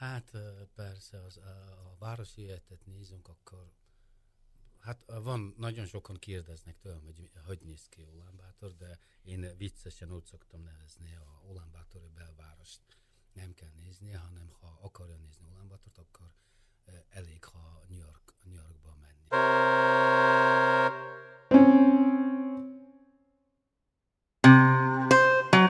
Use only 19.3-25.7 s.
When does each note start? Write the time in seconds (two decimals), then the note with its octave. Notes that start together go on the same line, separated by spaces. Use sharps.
19.32 C3 A#4 C5 C#5
21.51 C4 C#4
24.44 C3
25.11 C5
25.53 F#3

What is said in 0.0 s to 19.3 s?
Hát persze, az, a, a városi életet nézünk, akkor Hát van, nagyon sokan kérdeznek tőlem, hogy hogy néz ki Ulánbátor, de én viccesen úgy szoktam nevezni a Ulánbátori belvárost. Nem kell nézni, hanem ha akarja nézni Ulánbátort, akkor elég, ha New, York, New Yorkba menni.